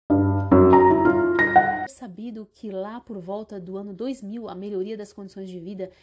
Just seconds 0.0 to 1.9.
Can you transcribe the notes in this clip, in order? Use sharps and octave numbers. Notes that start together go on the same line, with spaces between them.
G2
F#2
A#5
E4
F4
A#6
F#5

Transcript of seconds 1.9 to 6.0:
sabido que lá por volta do ano 2000 a melhoria das condições de vida